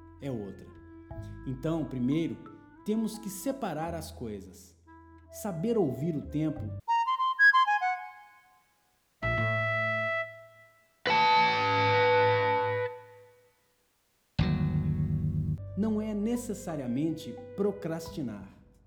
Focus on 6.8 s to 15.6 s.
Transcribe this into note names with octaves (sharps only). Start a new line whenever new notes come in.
A#5
C6
C6
G#6
C6
G#5
F#5
A#1 E5
A2 A3
B4 A5
G1 D#2 F#3